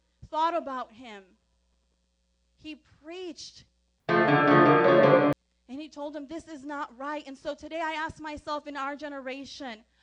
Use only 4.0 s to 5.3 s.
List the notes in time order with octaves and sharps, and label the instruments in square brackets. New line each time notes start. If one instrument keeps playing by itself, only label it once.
[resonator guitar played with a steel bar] F3 A3
D3
F3 A3
[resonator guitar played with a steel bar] D3 [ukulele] A#4
[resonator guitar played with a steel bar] F3 [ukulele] C#5
[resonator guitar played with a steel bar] A3
[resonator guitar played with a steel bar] D3 [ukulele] C5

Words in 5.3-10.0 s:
and he told him, This is not right. And so today I ask myself in our generation,